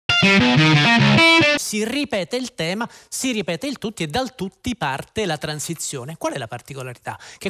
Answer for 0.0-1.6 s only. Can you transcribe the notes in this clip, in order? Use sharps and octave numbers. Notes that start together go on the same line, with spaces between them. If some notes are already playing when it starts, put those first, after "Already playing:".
F5
G3
B2
D#3
D3
A#3
C#2
E4
D4